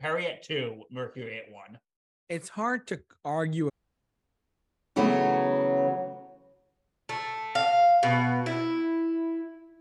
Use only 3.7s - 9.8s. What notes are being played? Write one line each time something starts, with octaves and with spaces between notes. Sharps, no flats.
C#3 E3 F#3 A3 B3
A3
F5
B2
E4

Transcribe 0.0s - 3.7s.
Perry at two. Mercury at one. It's hard to argue